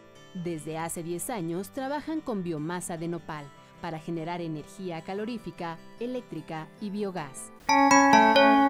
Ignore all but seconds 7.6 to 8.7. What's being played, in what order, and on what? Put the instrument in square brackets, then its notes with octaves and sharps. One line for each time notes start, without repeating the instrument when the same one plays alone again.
[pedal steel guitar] C#4 [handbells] A5
[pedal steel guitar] C#4 [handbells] B5
[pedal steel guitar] A3 [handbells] A5
[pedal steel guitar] C#4 [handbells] C#5